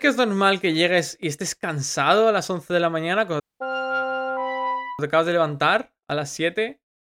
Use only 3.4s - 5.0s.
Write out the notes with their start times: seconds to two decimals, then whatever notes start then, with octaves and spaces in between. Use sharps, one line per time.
3.61 C4 F6
4.37 B5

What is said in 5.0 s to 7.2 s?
te acabas de levantar a las 7?